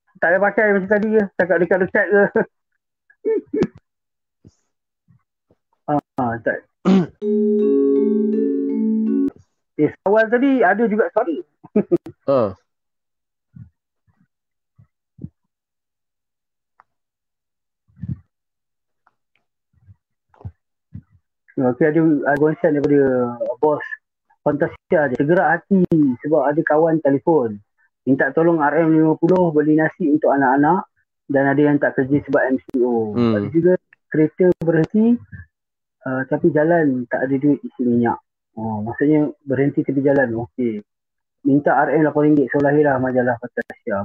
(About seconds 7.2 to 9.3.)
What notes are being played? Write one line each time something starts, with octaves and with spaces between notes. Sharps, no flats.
A3 G#4
C#4 F#4 G#4
A3 G4
C#4 F#4 A4
A3
C#4 F#4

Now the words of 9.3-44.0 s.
Eh, awal tadi ada juga suara. Ha. Okey, ada ada konsen daripada bos Fantasia dia tergerak hati sebab ada kawan telefon minta tolong RM50 beli nasi untuk anak-anak dan ada yang tak kerja sebab MCO. Hmm. Ada juga kereta berhenti uh, tapi jalan tak ada duit isi minyak. Oh, maksudnya berhenti tepi jalan. Okey. Minta RM8 so lahirlah majalah Fantasia.